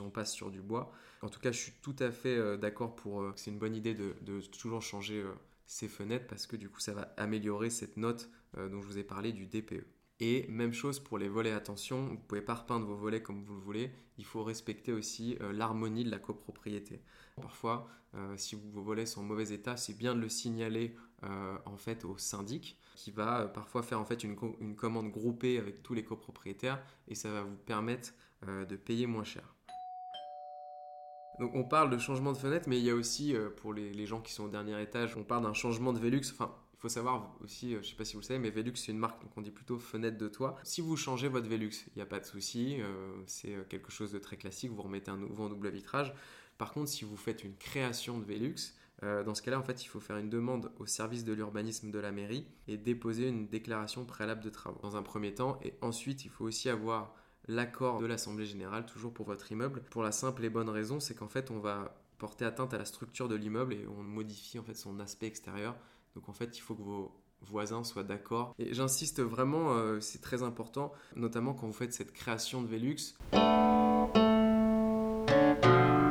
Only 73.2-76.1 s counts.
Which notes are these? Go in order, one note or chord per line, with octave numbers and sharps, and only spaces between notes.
A3 B3 D4
A3
D3 C#4
B2 D3 F3